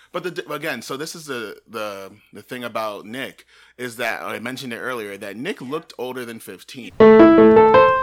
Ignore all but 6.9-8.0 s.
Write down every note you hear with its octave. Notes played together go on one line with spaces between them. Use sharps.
A3
E4
A3
A4
C5